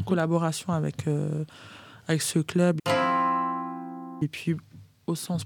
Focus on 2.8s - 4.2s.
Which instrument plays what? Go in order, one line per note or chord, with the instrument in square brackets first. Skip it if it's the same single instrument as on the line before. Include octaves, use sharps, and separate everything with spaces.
[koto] F3 C4 E4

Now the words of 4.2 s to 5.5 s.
et puis au sens